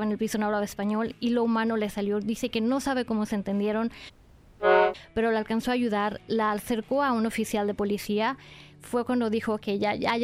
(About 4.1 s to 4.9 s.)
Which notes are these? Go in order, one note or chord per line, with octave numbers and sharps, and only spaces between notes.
F#3 G#3